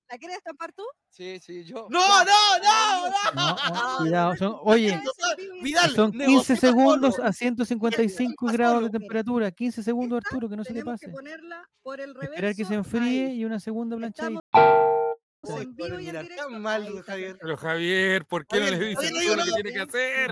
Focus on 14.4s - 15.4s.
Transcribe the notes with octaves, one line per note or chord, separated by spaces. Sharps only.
A#4 E5 G5 A5